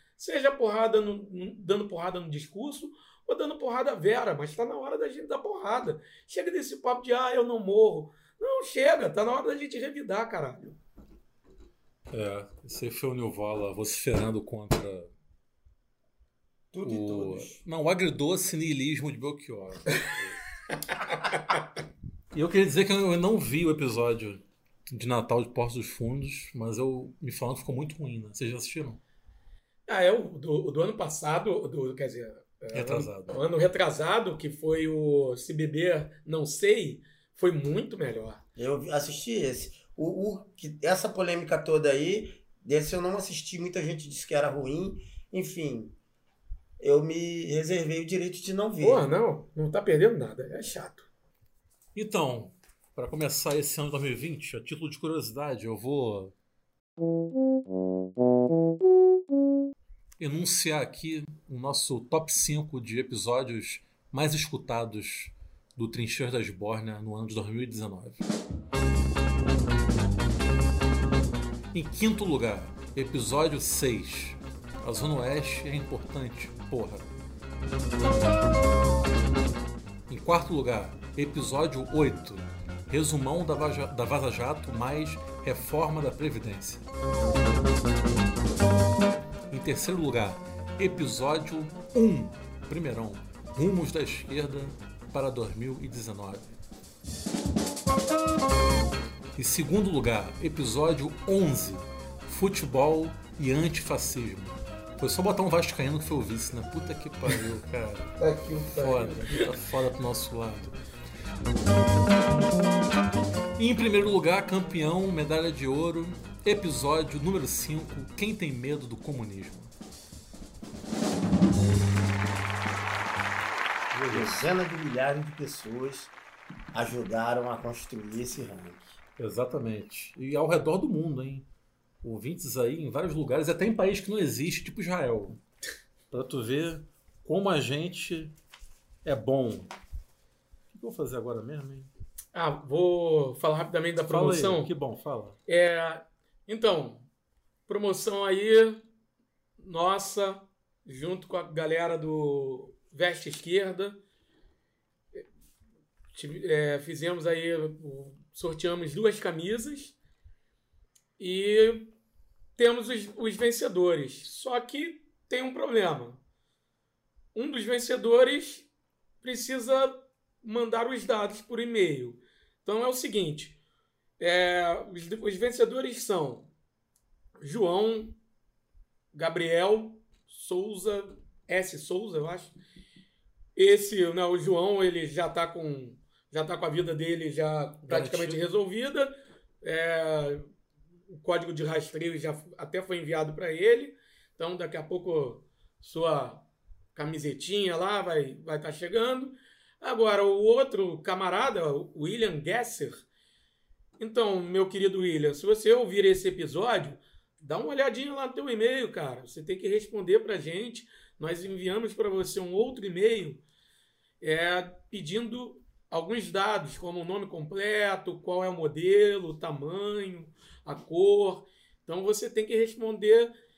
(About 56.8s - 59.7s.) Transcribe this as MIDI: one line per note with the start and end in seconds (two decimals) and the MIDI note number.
57.00 57.27 52
57.34 57.57 60
57.68 58.04 42
58.18 58.46 47
58.49 58.71 52
58.82 59.16 66
59.31 59.69 61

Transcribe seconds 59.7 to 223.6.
enunciar aqui o nosso top 5 de episódios mais escutados do Trincheiras da Esbórnia no ano de 2019. Em quinto lugar, episódio 6. A Zona Oeste é importante, porra. Em quarto lugar, episódio 8. Resumão da Vaza, da Vaza Jato mais reforma da Previdência. Em terceiro lugar, episódio 1. Primeirão, Rumos da Esquerda para 2019. Em segundo lugar, episódio 11, Futebol e Antifascismo. Foi só botar um Vascaíno que foi o vice, né? Puta que pariu, cara. Tá aqui o Foda, tá foda pro nosso lado. E em primeiro lugar, campeão, medalha de ouro, episódio número 5, Quem tem medo do comunismo? Dezenas de milhares de pessoas ajudaram a construir esse ranking. Exatamente. E ao redor do mundo, hein? Ouvintes aí em vários lugares, até em países que não existe, tipo Israel. Pra tu ver como a gente é bom. O que eu vou fazer agora mesmo, hein? Ah, vou falar rapidamente da Fala aí, promoção. que bom, fala. É, então, promoção aí, nossa, junto com a galera do Veste Esquerda. É, fizemos aí, sorteamos duas camisas e temos os, os vencedores. Só que tem um problema. Um dos vencedores precisa mandar os dados por e-mail. Então é o seguinte: é, os, os vencedores são João, Gabriel, Souza, S. Souza, eu acho. Esse, né, o João, ele já está com já tá com a vida dele já praticamente Garantido. resolvida. É, o código de rastreio já até foi enviado para ele. Então, daqui a pouco, sua camisetinha lá vai vai estar chegando. Agora, o outro camarada, o William Gesser. Então, meu querido William, se você ouvir esse episódio, dá uma olhadinha lá no teu e-mail, cara. Você tem que responder para gente. Nós enviamos para você um outro e-mail é, pedindo alguns dados, como o nome completo, qual é o modelo, o tamanho, a cor. Então, você tem que responder